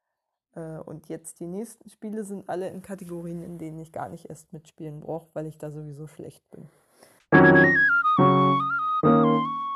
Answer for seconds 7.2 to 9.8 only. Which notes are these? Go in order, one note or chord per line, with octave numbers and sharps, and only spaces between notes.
F2 D#3 F#3 C#4 G#6
G#6
G#6
A#6
G#6
F6
D#6
C#3 F#3 C#4 C#6
D#6
F6
D#6
D#3 A#3 C#4 D#6
C6
C#6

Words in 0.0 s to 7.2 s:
Äh, und jetzt die nächsten Spiele sind alle in Kategorien, in denen ich gar nicht erst mitspielen brauche, weil ich da sowieso schlecht bin.